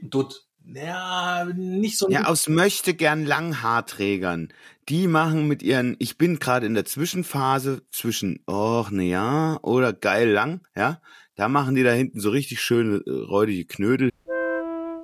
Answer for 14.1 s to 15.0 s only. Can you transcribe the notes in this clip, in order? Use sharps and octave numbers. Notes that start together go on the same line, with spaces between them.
E4 C5